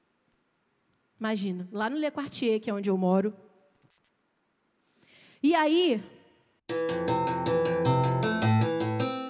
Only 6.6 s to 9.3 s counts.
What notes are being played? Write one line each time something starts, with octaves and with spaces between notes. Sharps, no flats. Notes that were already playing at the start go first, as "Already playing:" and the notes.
E3
F2
C3
F2
E3
F2
C3
F2
A3
A2
E3
A2
C4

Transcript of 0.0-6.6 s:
Imagina, lá no Le Quartier, que é onde eu moro. E aí,